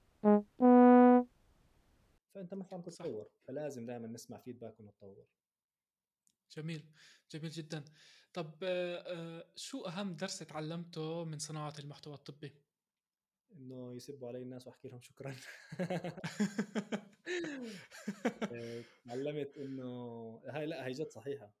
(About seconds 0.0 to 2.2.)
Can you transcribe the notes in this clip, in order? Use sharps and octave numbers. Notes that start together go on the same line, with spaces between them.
G#3
B3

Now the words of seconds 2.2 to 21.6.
فأنت مش عم تتطور فلازم دائما نسمع فيدباك ونتطور. جميل. جميل جدا. طب آه، شو أهم درس تعلمته من صناعة المحتوى الطبي؟ إنه يسبوا علي الناس وأحكي لهم شكرا. تعلمت إنه هاي لا هي جد صحيحة.